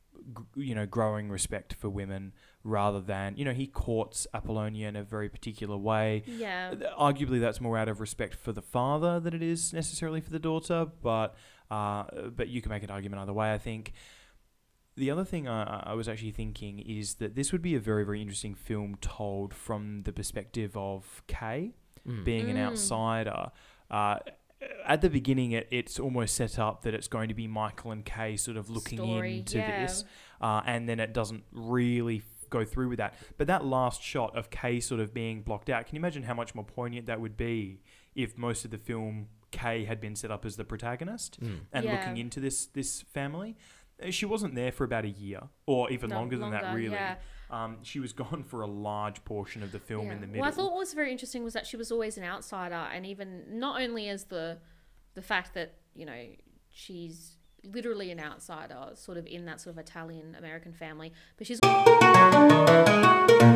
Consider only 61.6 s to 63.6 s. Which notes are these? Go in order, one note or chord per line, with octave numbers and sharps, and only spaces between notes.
G4
A#4
F#4
F#3
D4
D#3
E3
G#3
F#4
A#4
A#2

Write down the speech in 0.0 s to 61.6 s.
you know growing respect for women rather than you know he courts Apollonia in a very particular way. yeah, Arguably, that's more out of respect for the father than it is necessarily for the daughter. But uh, but you can make an argument either way. I think. The other thing I, I was actually thinking is that this would be a very very interesting film told from the perspective of Kay Mm. being an Mm. outsider. Uh, at the beginning, it, it's almost set up that it's going to be Michael and Kay sort of looking Story, into yeah. this, uh, and then it doesn't really go through with that. But that last shot of Kay sort of being blocked out, can you imagine how much more poignant that would be if most of the film Kay had been set up as the protagonist Mm. and Yeah. looking into this this family? Uh, She wasn't there for about a year, or even No, longer than that. Really, yeah. um, she was gone for a large portion of the film in the middle. Well, I thought what was very interesting was that she was always an outsider, and even not only as the the fact that you know she's literally an outsider, sort of in that sort of Italian American family, but she's